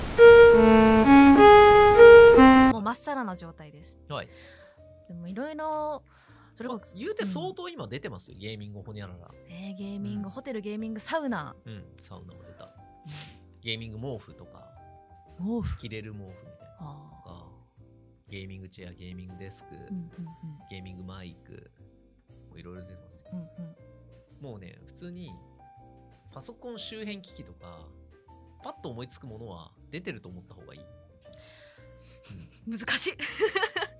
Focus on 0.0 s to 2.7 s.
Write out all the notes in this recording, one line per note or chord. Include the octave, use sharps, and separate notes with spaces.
A#4
A3
C#4
G#4
A#4
C4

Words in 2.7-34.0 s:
もうまっさらな状態です。はい。でもいろいろそれこそ、まあ言うて相うん。当今出てますよ、ゲーミングほにゃらら。ねゲーミング、うん。ホテルゲーミングサウナ。うん、サウナも出た。ゲーミング毛布とか、毛布。着れる毛布みたいな。のあとか、ゲーミングチェア、ゲーミングデスク、ーうんうん。ゲーミングマイク、もういろいろ出てますよ。うんうんもうね、普通にパソコン周辺機器とか、パッと思いつくものは出てると思った方がいい。うん難しい